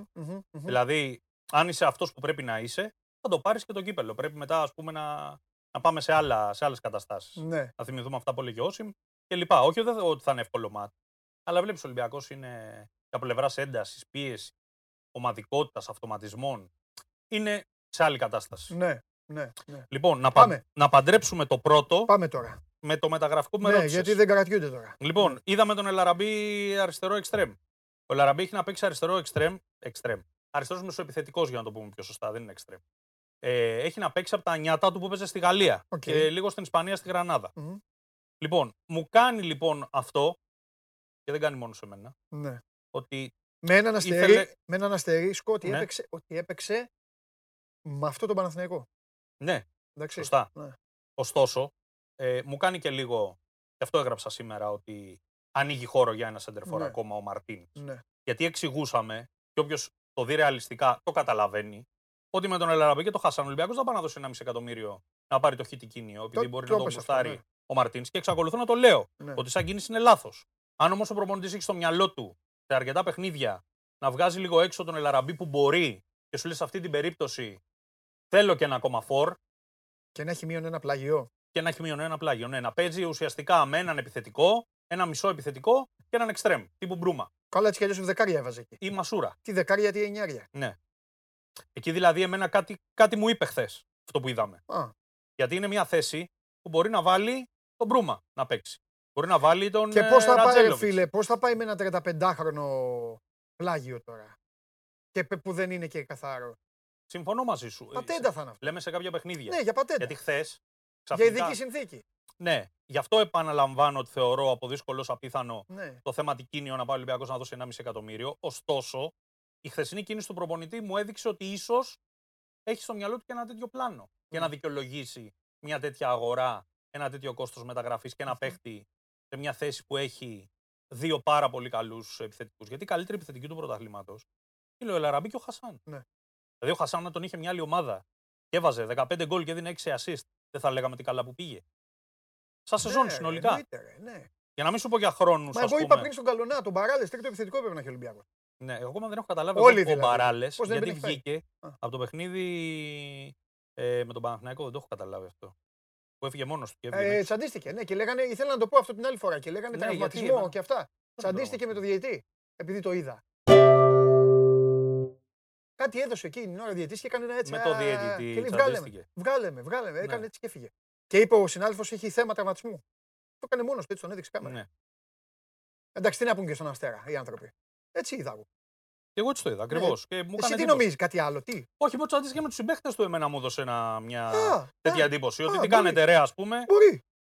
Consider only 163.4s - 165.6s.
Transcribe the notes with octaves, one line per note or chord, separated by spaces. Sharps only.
C3 G4 D5 E5